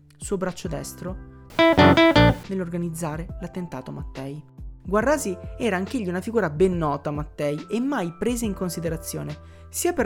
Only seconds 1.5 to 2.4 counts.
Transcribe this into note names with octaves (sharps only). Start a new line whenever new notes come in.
E4
F#2 C#3 E3 D4
E4
A#1 D4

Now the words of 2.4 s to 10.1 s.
nell'organizzare l'attentato a Mattei. Guarrasi era anch'egli una figura ben nota a Mattei e mai presa in considerazione, sia per